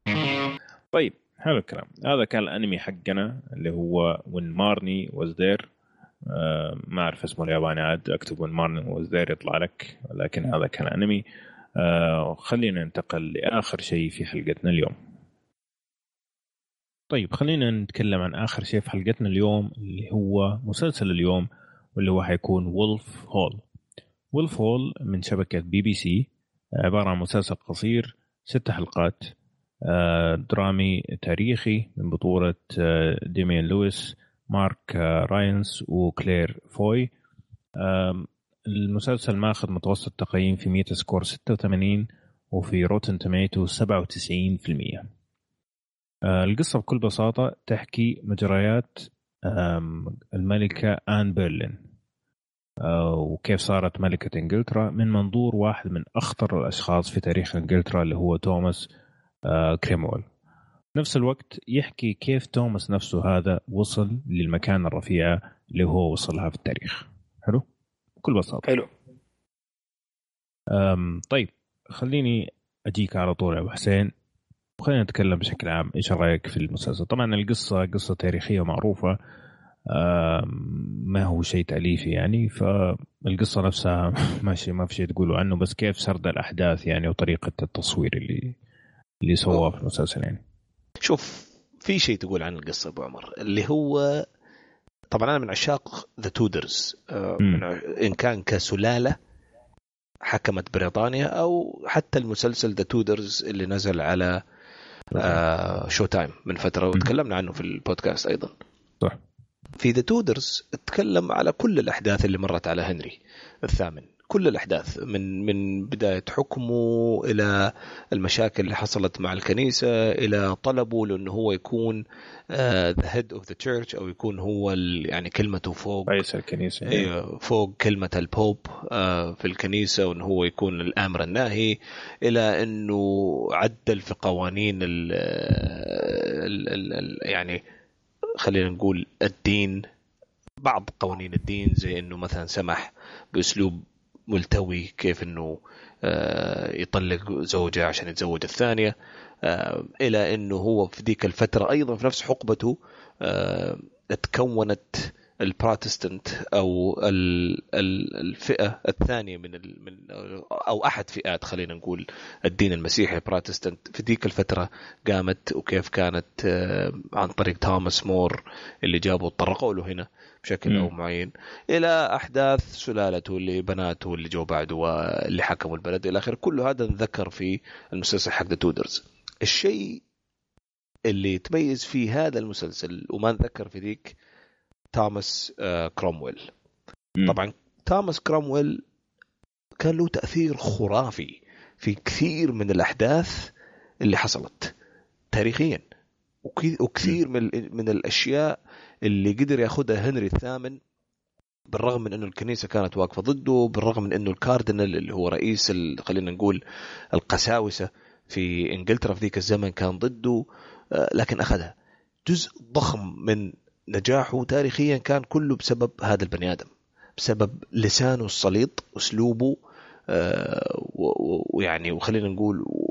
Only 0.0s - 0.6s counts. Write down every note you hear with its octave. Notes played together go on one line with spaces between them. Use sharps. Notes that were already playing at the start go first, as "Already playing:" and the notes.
G#2
D#3
C#3